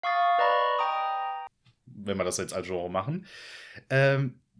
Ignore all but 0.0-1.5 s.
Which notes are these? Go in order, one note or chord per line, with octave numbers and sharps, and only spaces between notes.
F5 C#6 D#6 A6
B4 D5 D#5 A#5 B5 C#6
G5 A#5 D#6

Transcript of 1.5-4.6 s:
wenn wir das jetzt als Genre machen, ähm,